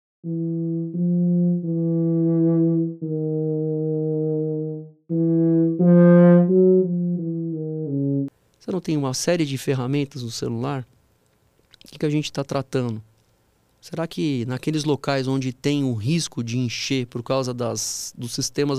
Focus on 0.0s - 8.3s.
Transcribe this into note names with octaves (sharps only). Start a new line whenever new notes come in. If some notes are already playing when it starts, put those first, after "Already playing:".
E3
F3
E3
D#3
E3
F3
F#3
F3
E3
D#3
C#3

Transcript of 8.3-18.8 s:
Você não tem uma série de ferramentas no celular? O que, que a gente está tratando? Será que naqueles locais onde tem o risco de encher por causa das, dos sistemas